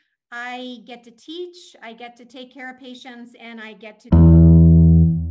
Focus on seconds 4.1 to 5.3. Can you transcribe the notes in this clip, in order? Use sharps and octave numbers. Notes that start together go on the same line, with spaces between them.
E2